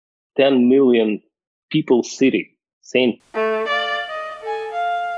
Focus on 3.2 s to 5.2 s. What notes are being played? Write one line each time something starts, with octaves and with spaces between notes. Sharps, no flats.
A3
D5 F5
D#5
A4 G#5
F5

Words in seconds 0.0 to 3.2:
10 million people city, St.